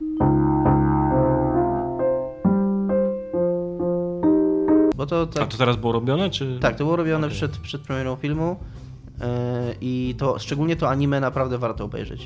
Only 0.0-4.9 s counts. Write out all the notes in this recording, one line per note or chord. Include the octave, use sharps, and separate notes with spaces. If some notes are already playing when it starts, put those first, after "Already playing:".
Already playing: D#4
D#4
C#2 F4
C#2
C3
F4
C5
G3
C5
F3
F3
D#4 G4
D#4 G#4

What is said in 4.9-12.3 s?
Bo to, tak, A to teraz było robione, czy... tak, to było robione Okej. przed, przed premierą filmu. Y, I to szczególnie to anime naprawdę warto obejrzeć.